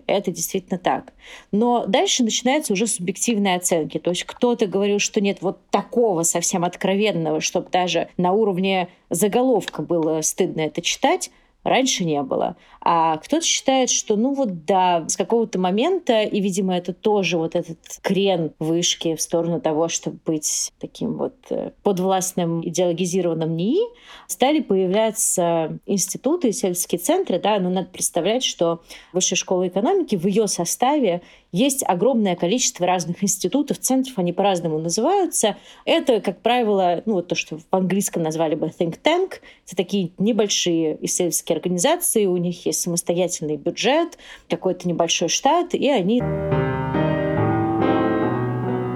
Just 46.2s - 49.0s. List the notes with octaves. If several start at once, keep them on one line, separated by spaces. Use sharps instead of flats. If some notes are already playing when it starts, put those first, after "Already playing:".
Already playing: D#2 D#3 G3
C3
D#3 G3 D#4
A2
F#3 A3 C4 D#4
B2
F#3 B3